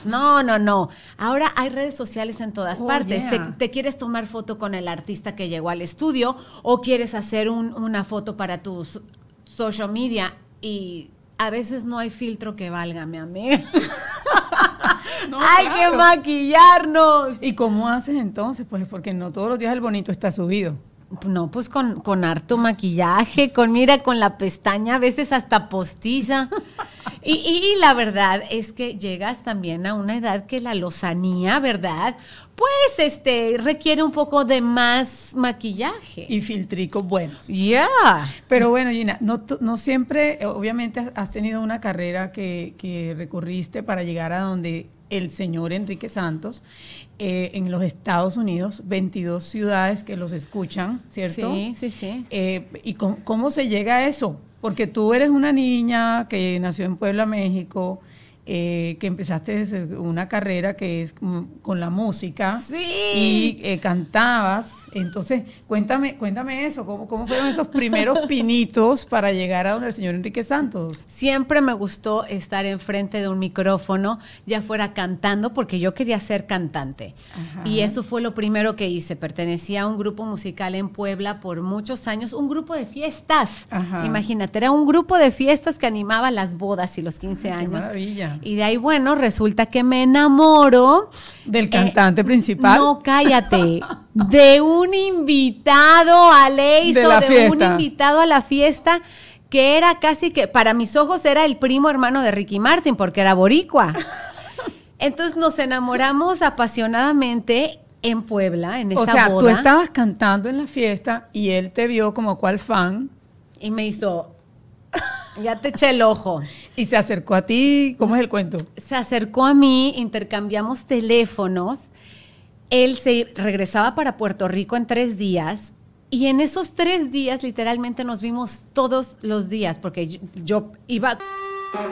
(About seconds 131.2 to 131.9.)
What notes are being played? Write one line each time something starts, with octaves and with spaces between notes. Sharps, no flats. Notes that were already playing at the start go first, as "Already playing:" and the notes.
Already playing: G4
G#3